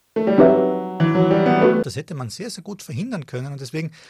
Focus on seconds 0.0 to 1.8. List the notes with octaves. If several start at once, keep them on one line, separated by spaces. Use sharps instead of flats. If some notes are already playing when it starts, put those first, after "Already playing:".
A3
G3
F#3 C4 D#4 G4 B4 E5
E3
F#3
G3
B3
A3 F#4 B4 F#5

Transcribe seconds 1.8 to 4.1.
das hätte man sehr, sehr gut verhindern können. Und deswegen